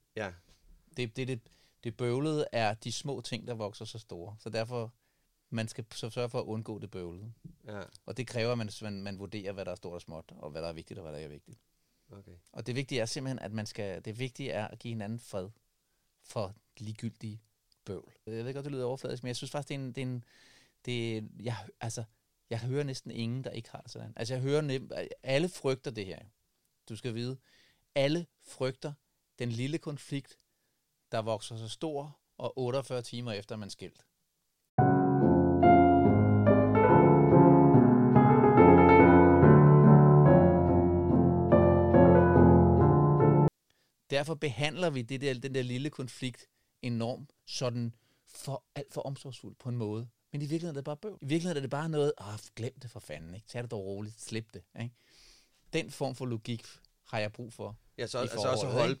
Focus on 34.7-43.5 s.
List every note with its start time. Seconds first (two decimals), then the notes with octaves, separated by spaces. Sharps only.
34.78 C#2 C#3 F#3 F#5
35.21 F2 C#3 F3 A3
35.63 F2 C#3 F3 A3 F5
36.04 G#1 G#2 G#3
36.47 G#1 G#2 G#3 D5
36.75 A4
36.83 B4
36.89 D2 C#3 F3 G#3 A4
37.31 D2 C#3 F3 G#3
37.74 C#2 B2 G#3
38.15 C#2 B2 G#3 G#4
38.29 A4
38.44 G#4
38.57 F2 C#3 F3 A4
38.68 G#4
38.78 A4
38.89 A4
38.99 F2 C#3 F3 B4
39.42 D2 D3 F#3 A3
39.83 D2 D3 F#3 A3
40.25 F#1 F2 F3 C#5
40.68 F#1 F2 F3
41.10 F1 F2 F3 A3
41.52 F1 F2 F3 A3 D5
41.94 F1 F2 F3 A3 C#5
42.05 A4
42.15 B4
42.36 F1 F2 F3 A3 G#4
42.78 D2 D3 F3 G#3
43.20 D2 D3 F3 G#3 A4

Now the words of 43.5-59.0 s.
Derfor behandler vi det der, den der lille konflikt enormt sådan for alt for omsorgsfuldt på en måde. Men i virkeligheden er det bare bøv. I virkeligheden er det bare noget, ah, glem det for fanden, ikke? Tag det dog roligt, slip det, ikke? Den form for logik har jeg brug for. Ja, så altså også at holde ikke?